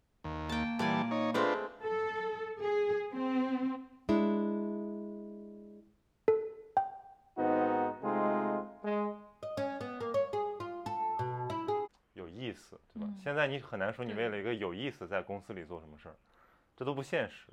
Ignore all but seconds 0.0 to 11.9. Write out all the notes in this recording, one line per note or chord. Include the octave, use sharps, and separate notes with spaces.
D#2
A#3 G5 A5
A#2 E3 G3 D5 G#5 A5
D#4 C#5
G#3 A3 C4 D4 F4 B4
A4
G#4
C4
G#3 D4 E4
A4
G5
G#2 D#3 B3 C4 D#4 F#4
C3 G#3 A3 C4 D#4 F4
G#3
D#5
C#4
B3
A#3
C#5
G#4
F4
A4
B2
E4
G#4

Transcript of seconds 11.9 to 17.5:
有意思，对吧？嗯现在你很难说你为了一个有意思在公司里做什么事儿，这都不现实。